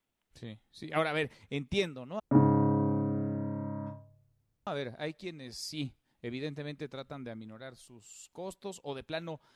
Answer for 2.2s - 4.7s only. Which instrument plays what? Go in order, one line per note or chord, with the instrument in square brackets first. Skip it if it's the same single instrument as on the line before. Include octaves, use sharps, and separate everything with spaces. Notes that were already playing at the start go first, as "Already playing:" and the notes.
[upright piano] G#2 C#3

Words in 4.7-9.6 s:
A ver, hay quienes sí, evidentemente tratan de aminorar sus costos o de plano